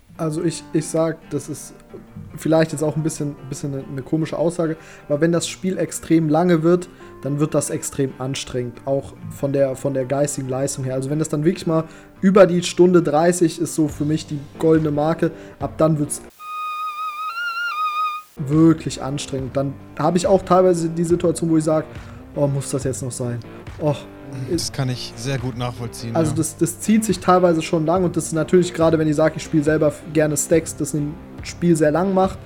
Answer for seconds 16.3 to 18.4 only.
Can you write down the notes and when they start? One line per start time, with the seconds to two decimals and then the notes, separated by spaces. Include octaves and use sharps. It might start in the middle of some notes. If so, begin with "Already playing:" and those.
16.45 D#6
17.29 F6
17.71 D#6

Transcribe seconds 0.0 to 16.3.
Also ich, ich sag, das ist vielleicht jetzt auch ein bisschen, bisschen eine, komische Aussage, aber wenn das Spiel extrem lange wird, dann wird das extrem anstrengend, auch von der, von der geistigen Leistung her. Also wenn das dann wirklich mal über die Stunde 30 ist so für mich die goldene Marke, ab dann wird es